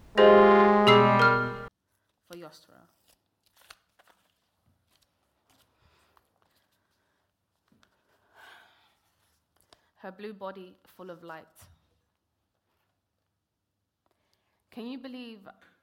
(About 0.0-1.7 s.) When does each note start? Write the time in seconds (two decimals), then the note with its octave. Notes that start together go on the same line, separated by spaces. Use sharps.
0.18 G#3 F4 G4 G#4 C5 D#5
0.87 B2 G3 G#4 E6 C7
1.20 A#4 F6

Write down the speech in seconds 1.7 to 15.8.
for Yosra. Her blue body full of light. Can you believe